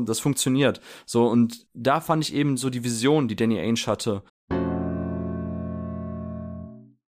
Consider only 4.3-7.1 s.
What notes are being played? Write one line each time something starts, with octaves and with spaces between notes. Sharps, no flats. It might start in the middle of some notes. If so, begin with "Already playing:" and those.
F2 B2 A3 C#4 F#4 C5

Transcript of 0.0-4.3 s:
das funktioniert. So, und da fand ich eben so die Vision, die Danny Ainge hatte.